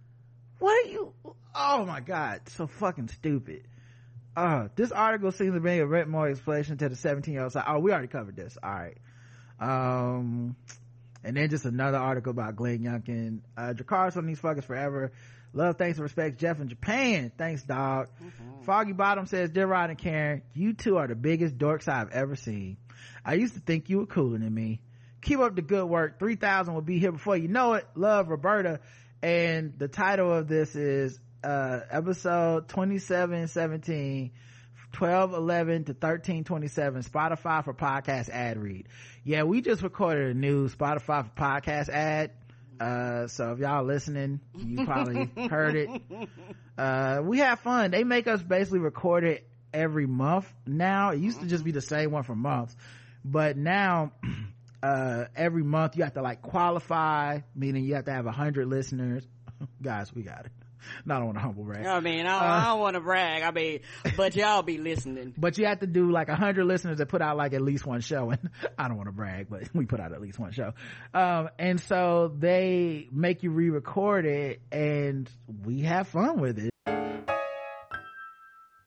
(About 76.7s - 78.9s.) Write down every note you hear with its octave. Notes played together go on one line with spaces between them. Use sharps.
D#2 A2 D4 G#4 F5 F#5
C#5 D#5 E5 G#5 D#6
E6 G6